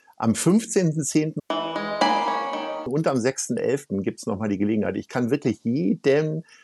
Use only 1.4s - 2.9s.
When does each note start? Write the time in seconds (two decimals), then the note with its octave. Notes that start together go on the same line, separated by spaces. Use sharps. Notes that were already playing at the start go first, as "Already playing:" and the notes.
1.50 E3
1.76 G#3
2.01 A#3 G#5 B5
2.28 C#4
2.53 D#3